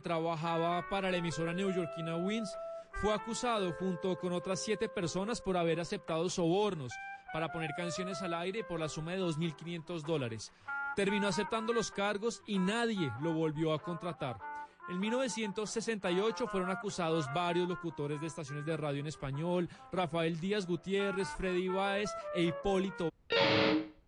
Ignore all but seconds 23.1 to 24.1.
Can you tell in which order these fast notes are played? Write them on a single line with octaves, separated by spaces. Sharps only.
A#4 C#5 A5 D#4 A4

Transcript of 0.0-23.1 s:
trabajaba para la emisora neoyorquina Wins, fue acusado junto con otras siete personas por haber aceptado sobornos para poner canciones al aire por la suma de 2.500 dólares. Terminó aceptando los cargos y nadie lo volvió a contratar. En 1968 fueron acusados varios locutores de estaciones de radio en español, Rafael Díaz Gutiérrez, Freddy Báez e Hipólito